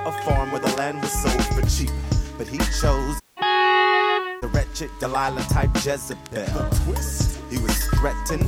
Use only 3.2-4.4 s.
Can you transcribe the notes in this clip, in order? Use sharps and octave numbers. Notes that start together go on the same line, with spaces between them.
F#4 G#4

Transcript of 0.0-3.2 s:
a farm where the land was sold for cheap. But he chose